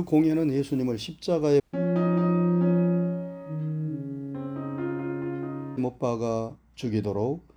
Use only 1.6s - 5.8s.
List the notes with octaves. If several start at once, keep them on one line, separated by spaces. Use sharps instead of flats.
F3 C#4
D#4
D#4
C#4
D#3
C#3
C4
D#4
F4
F4
F4
D#4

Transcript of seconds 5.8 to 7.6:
못 박아 죽이도록